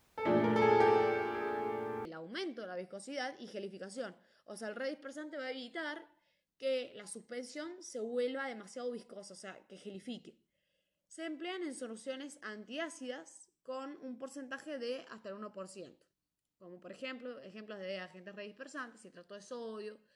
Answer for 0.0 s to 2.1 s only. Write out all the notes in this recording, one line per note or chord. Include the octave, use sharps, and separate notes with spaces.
A4
A#2 F3 A3 D4 G#4
A#4
A4
G#4
G4
G#4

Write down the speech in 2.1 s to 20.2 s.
el aumento de la viscosidad y gelificación. O sea, el redispersante va a evitar que la suspensión se vuelva demasiado viscosa, o sea, que gelifique. Se emplean en soluciones antiácidas con un porcentaje de hasta el 1%, como por ejemplo ejemplos de agentes redispersantes, citrato de sodio,